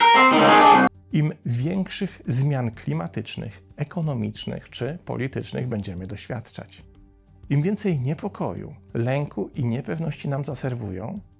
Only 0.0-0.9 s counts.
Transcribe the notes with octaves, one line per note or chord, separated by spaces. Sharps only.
A#4
C4
C#2 D#3
D#3 G#3
D4 G#4
C2